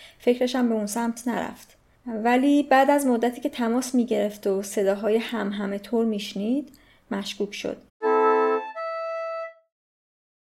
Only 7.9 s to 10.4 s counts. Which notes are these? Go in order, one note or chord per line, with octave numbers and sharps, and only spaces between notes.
C4 E4 A4 A5
E5